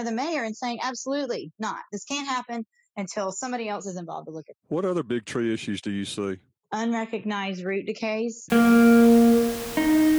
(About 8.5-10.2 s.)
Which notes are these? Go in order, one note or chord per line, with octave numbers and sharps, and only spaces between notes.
A#3
D#4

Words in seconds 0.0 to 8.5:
of the mayor and saying, absolutely not. This can't happen until somebody else is involved to look at. What other big tree issues do you see? Unrecognized root decays.